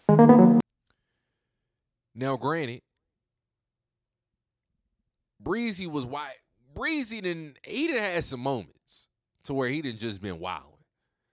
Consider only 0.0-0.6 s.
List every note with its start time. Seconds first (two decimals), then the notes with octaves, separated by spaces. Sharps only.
0.09 D#3 G#3
0.19 A#3
0.29 A#3 B3
0.39 F#3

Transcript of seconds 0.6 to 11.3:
Now, granted, Breezy was why Breezy didn't he didn't have some moments to where he didn't just been wilding.